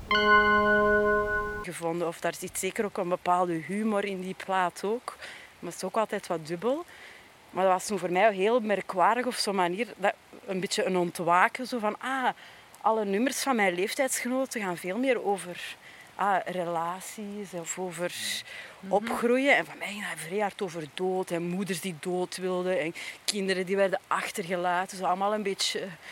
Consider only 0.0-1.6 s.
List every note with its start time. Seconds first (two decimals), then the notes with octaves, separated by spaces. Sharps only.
0.11 G#3 C6 F#6